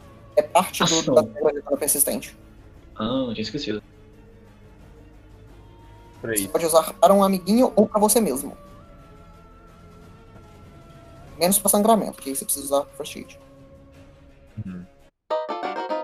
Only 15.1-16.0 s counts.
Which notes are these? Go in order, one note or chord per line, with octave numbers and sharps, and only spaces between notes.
G4 B4 D#5 A#5
F4 A4 D5
G3 D4 F4 F#4 F#5
F#4 G#4 A#4 C5
C4 D#4 F4 B4